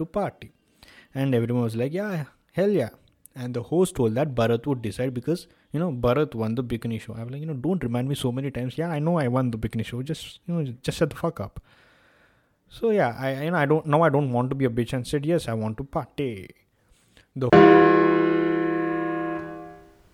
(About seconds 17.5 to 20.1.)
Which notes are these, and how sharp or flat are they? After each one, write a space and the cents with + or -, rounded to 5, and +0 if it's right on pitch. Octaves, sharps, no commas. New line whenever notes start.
E3 +0 G3 +35 F4 +35